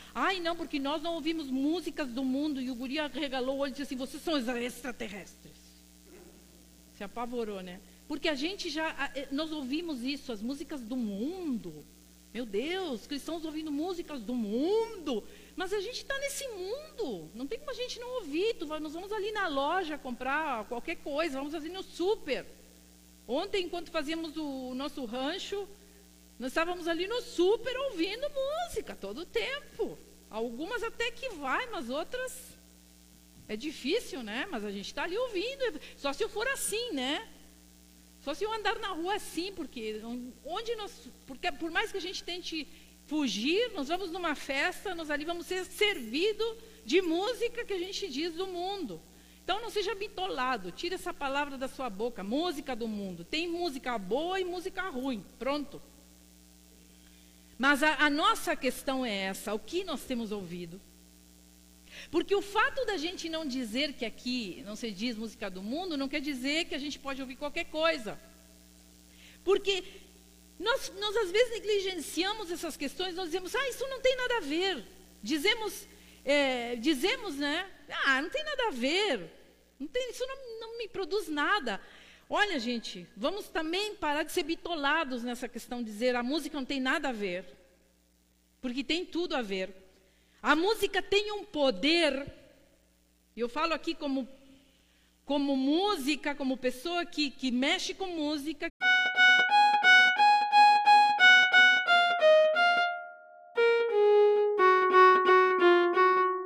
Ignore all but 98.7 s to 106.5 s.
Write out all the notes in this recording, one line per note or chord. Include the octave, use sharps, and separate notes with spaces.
F#5
F#5
G#5
F#5
G#5
G#5
G#5
F#5
F#5
F5
D#5
F5
A#4
G#4
F#4
F#4
F#4
F4
F#4